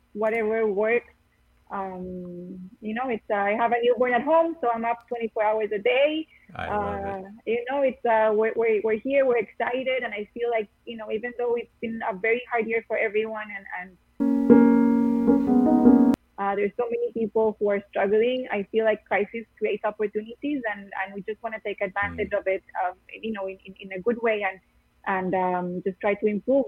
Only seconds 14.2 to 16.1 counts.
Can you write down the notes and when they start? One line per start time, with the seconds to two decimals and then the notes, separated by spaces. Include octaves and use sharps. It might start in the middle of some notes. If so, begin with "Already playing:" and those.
Already playing: A#3 C#4
14.50 A#3 C#4
15.27 A#3 C#4
15.47 G#3 B3
15.66 B3 D#4
15.78 B3
15.85 A#3 C#4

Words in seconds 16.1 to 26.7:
uh, there's so many people who are struggling, I feel like crisis creates opportunities, and and we just want to take advantage of it, um, you know, in, in, in a good way, and and um, just try to improve.